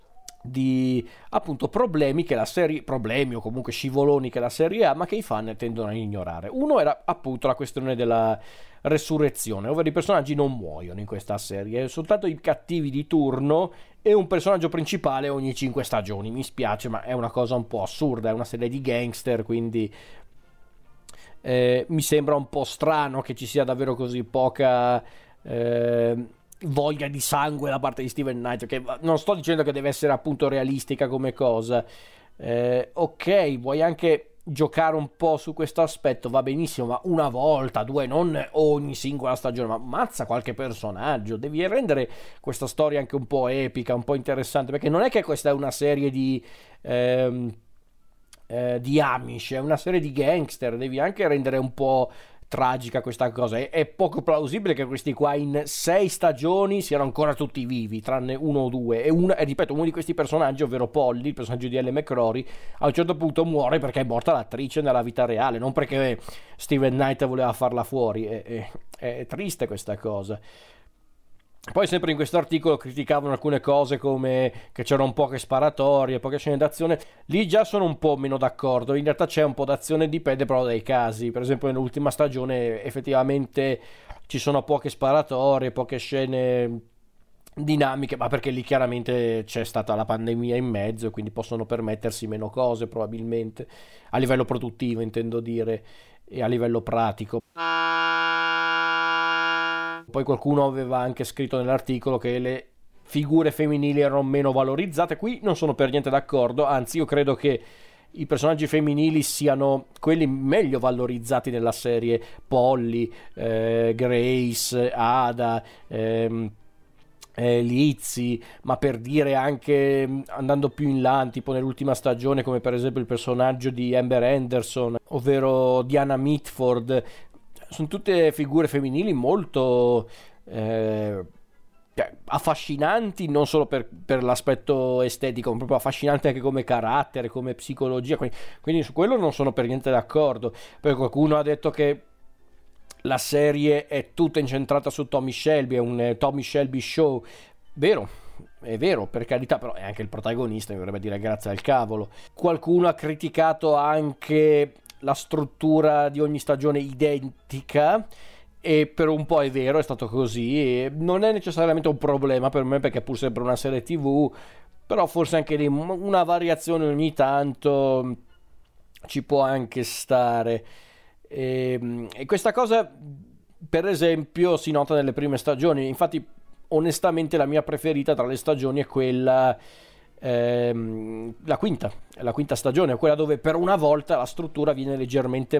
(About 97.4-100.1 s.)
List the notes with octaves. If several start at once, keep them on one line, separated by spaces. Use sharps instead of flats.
E3 F6